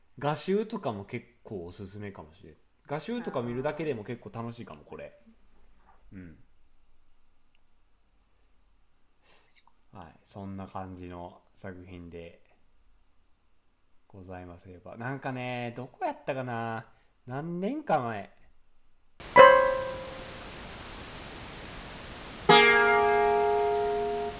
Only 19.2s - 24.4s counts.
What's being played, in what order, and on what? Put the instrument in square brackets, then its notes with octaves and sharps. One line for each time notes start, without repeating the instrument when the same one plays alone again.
[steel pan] C5 C#5 B5
[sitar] A#3 G#4